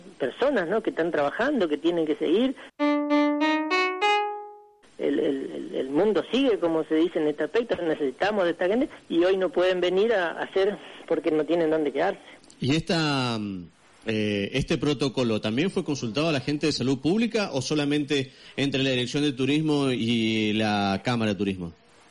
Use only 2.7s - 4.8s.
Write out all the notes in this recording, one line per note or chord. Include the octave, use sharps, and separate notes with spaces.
D4
D4
D#4
F#4
G#4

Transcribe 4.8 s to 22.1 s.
el, el, el mundo sigue, como se dice en este aspecto, necesitamos de esta gente y hoy no pueden venir a hacer porque no tienen dónde quedarse. Y esta eh, ¿Este protocolo también fue consultado a la gente de salud pública o solamente entre la Dirección de Turismo y la Cámara de Turismo?